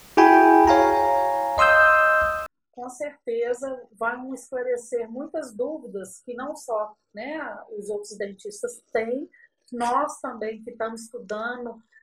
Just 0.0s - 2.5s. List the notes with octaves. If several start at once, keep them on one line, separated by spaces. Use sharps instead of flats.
E4 F#4 G#4 G5 G#5 B5
C#5 F5 G#5 A#5
D#5 C6 D#6 E6 G6